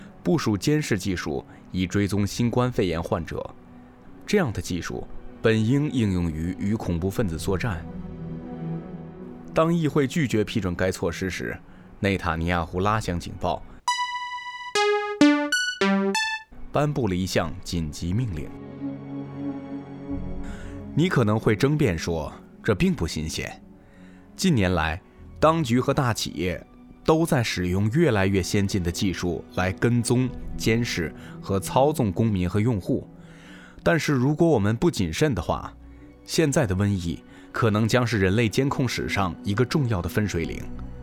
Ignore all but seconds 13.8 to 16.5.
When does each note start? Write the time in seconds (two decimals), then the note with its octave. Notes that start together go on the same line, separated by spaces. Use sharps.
13.88 B5
14.75 G#4
15.21 D4
15.52 F#6
15.81 G3
16.15 A5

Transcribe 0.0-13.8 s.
部署监视技术，以追踪新冠肺炎患者。这样的技术。本应应用于与恐怖分子作战。当议会拒绝批准该措施时，内塔尼亚胡拉响警报，